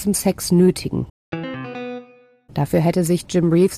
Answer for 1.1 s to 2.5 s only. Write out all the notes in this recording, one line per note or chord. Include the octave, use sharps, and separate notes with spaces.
E3
C4
C3
B3
B3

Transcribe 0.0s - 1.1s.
zum Sex nötigen.